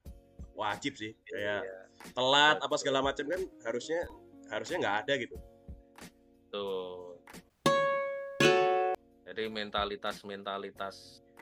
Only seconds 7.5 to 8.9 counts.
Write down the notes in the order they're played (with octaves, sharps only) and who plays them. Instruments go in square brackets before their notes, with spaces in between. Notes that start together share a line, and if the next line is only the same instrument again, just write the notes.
[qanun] C#5
F#4 A4 B4 C#5